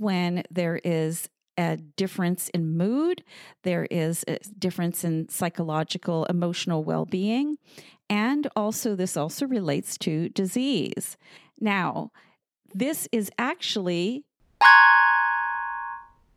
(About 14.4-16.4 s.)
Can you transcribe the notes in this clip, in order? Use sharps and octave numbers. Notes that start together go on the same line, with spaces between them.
G#5 A#5 C6 C#6 F#6 G#6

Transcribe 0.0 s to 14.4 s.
when there is a difference in mood, there is a difference in psychological, emotional well being, and also this also relates to disease. Now, this is actually,